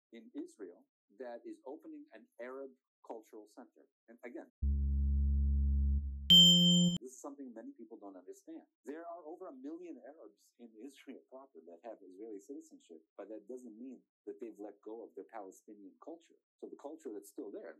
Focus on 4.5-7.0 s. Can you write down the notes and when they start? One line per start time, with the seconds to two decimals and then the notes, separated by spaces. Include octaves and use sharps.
4.62 C#2
6.30 F3 G7